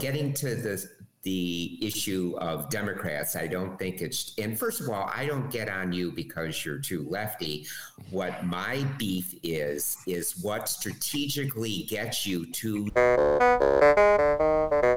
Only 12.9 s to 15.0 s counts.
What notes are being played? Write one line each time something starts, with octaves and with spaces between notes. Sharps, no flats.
B2
D2
B3
C#2
D3
G#3
D3
D#3
D3
B2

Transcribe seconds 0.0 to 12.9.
getting to the the issue of Democrats, I don't think it's, and first of all, I don't get on you because you're too lefty. What my beef is, is what strategically gets you to